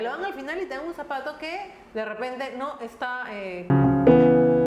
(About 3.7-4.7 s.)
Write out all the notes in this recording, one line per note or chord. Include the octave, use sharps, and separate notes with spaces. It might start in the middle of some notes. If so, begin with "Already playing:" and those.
Already playing: C#3 F3 F#3
C#3
E3 B3